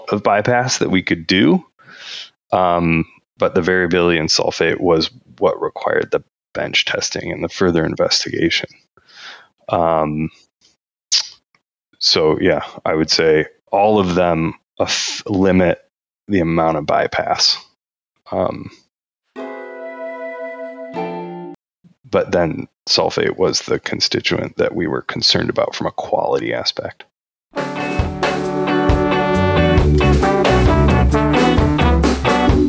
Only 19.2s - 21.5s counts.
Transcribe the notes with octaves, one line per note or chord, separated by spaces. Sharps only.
C4 F#4 G#4 B4 C5 E5
F3 D4 E4 A4 G5